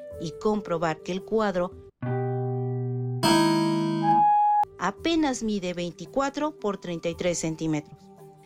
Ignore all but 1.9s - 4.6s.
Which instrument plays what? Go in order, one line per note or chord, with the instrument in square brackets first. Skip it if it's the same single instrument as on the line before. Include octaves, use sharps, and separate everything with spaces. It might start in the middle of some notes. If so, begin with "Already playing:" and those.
[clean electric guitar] B2 G4
[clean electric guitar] D#3 G#3 A#3 [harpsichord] D#4 E4
[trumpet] G#5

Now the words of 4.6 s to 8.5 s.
apenas mide 24 por 33 centímetros.